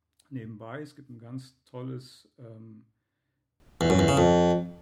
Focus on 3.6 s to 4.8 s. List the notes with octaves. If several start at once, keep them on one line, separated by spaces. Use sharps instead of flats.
E2
F#2
E2
C#3
F2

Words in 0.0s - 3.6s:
Nebenbei, es gibt ein ganz tolles ähm,